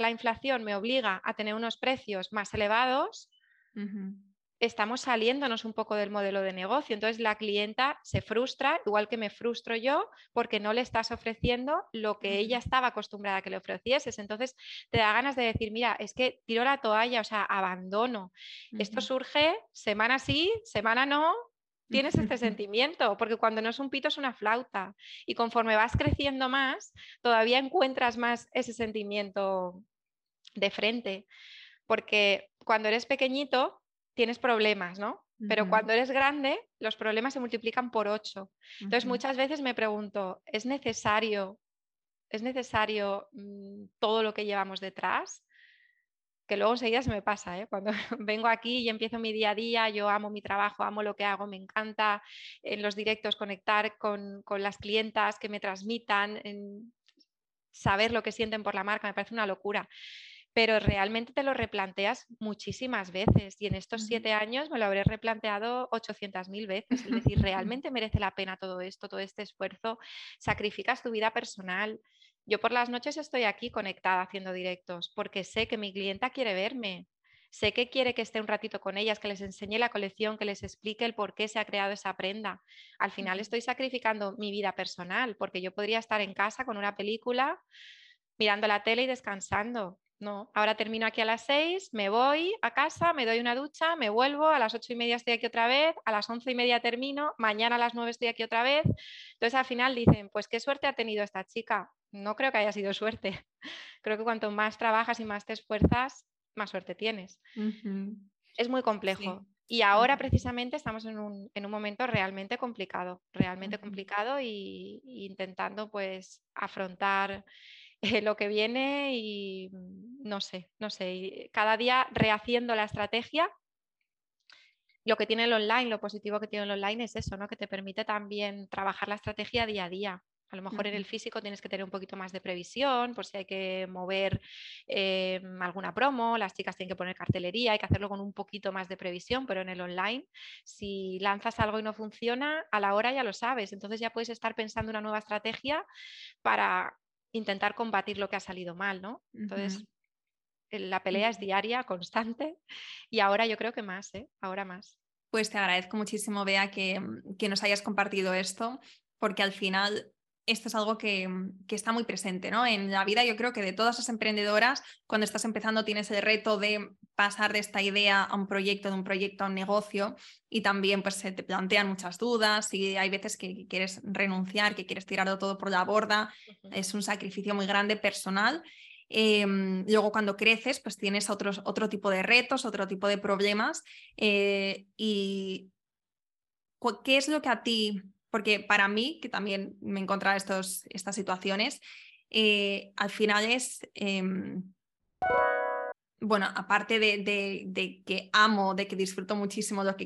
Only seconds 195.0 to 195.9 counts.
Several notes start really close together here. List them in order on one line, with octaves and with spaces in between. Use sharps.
F#5 E5 B4 C#5 D#5